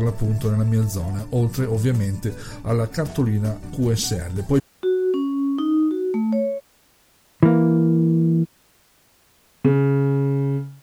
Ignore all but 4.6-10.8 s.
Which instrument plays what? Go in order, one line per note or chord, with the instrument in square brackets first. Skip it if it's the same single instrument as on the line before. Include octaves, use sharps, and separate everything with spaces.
[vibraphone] F#4
C#4
D#4
F#4
A3
C#5
[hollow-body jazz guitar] E3 A#3
[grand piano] C#3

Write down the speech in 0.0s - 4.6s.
l'appunto nella mia zona, oltre ovviamente alla cartolina QSL. Poi